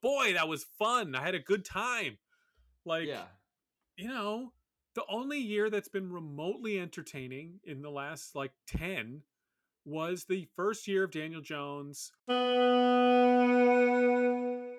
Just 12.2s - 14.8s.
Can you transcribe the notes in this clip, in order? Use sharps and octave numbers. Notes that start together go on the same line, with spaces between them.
B3